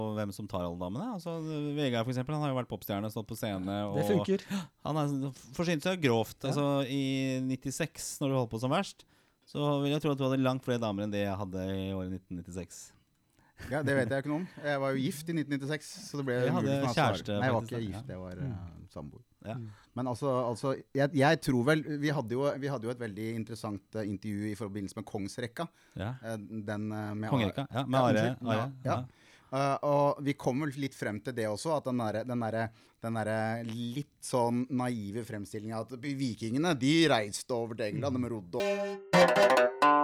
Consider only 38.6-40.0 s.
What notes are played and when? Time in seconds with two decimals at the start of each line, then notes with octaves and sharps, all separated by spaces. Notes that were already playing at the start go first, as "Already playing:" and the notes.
Already playing: G3
39.13 B2 F3
39.21 C3
39.28 B2
39.36 C3 G3
39.43 B2
39.50 C3
39.57 B2
39.82 D3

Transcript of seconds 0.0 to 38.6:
hvem som tar alle damene? Altså, Vegard for eksempel, han har jo vært popstjerne, stått på scene. Og Det funker. Han har forsynt seg grovt. Ja. Altså, I 96, når du holdt på som verst, så vil jeg tro at du hadde langt flere damer enn det jeg hadde i året 1996. Ja, Det vet jeg ikke noe om. Jeg var jo gift i 1996. Så det ble Jeg hadde kjæreste, Nei, jeg var ikke gift, jeg var uh, samboer. Ja. Men altså, altså jeg, jeg tror vel vi hadde, jo, vi hadde jo et veldig interessant eh, intervju i forbindelse med Kongsrekka. Ja. eh, Den eh, med Kongerekka. Ja, med Are. Ja, Are. Ja. Eh, og vi kom vel litt frem til det også, at den derre den der litt sånn naive fremstillinga at vikingene de reiste over til England, de rodde